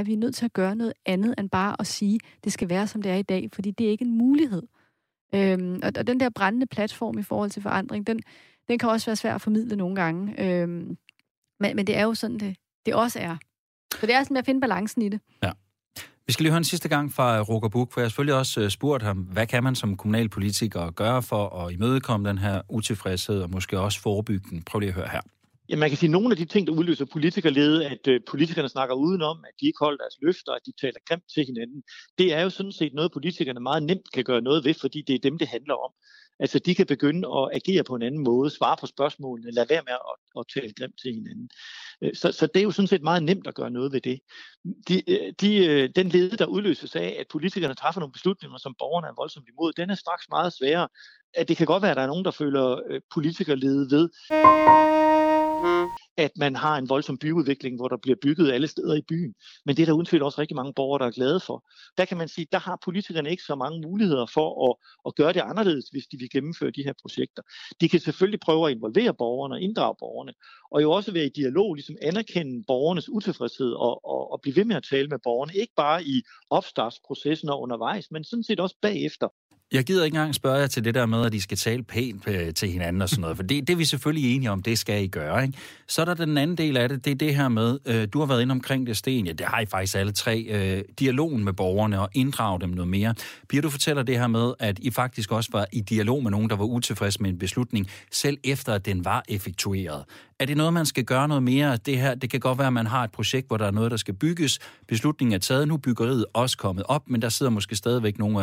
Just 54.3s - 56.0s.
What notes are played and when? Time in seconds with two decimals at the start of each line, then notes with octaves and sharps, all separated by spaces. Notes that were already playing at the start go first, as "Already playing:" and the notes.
Already playing: D#4
54.44 C6
54.67 A#5
55.61 F3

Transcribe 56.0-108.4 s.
at man har en voldsom byudvikling, hvor der bliver bygget alle steder i byen. Men det er der uden tvivl også rigtig mange borgere, der er glade for. Der kan man sige, der har politikerne ikke så mange muligheder for at, at gøre det anderledes, hvis de vil gennemføre de her projekter. De kan selvfølgelig prøve at involvere borgerne og inddrage borgerne, og jo også være i dialog, ligesom anerkende borgernes utilfredshed og, og, og blive ved med at tale med borgerne, ikke bare i opstartsprocessen og undervejs, men sådan set også bagefter. Jeg gider ikke engang spørge jer til det der med, at de skal tale pænt øh, til hinanden og sådan noget, for det, det er vi selvfølgelig enige om, det skal I gøre. Ikke? Så er der den anden del af det, det er det her med, øh, du har været inde omkring det, Sten, ja, det har I faktisk alle tre, øh, dialogen med borgerne og inddrage dem noget mere. Pia, du fortæller det her med, at I faktisk også var i dialog med nogen, der var utilfredse med en beslutning, selv efter at den var effektueret. Er det noget, man skal gøre noget mere? Det her, det kan godt være, at man har et projekt, hvor der er noget, der skal bygges. Beslutningen er taget, nu er byggeriet også kommet op, men der sidder måske stadigvæk nogle,